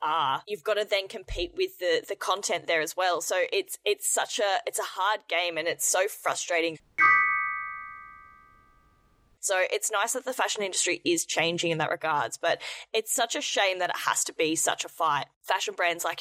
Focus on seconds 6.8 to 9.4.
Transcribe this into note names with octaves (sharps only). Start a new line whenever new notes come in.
D6 D#6 G6 B6 C#7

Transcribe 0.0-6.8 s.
are, you've got to then compete with the, the content there as well. So it's, it's such a, it's a hard game and it's so frustrating.